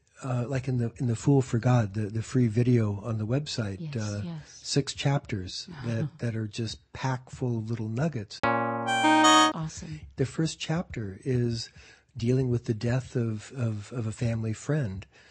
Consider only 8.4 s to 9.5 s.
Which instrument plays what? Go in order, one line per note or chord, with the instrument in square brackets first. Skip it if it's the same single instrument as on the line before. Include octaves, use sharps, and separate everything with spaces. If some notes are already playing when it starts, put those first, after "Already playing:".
[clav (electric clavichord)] A#2 C#4
[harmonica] G5
[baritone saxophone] D#4
[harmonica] C#5 D#5 F#5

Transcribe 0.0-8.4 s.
uh, like in the in the Fool for God, the the free video on the website, Yes, uh, yes. six chapters that that are just packed full of little nuggets.